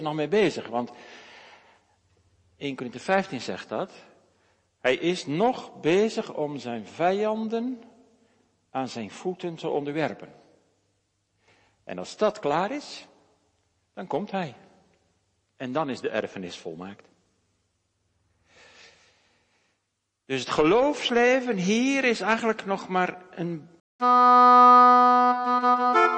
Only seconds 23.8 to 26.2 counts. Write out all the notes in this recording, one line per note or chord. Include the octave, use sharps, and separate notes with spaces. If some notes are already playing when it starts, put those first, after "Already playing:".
B3
B3
B3
B3
F4 A4